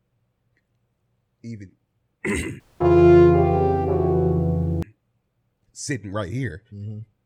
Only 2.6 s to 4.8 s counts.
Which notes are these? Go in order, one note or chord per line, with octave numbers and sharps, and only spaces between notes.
F2 C#3 E3 F4
F2 C#3 E3 G4
F2 C#3 E3 F#4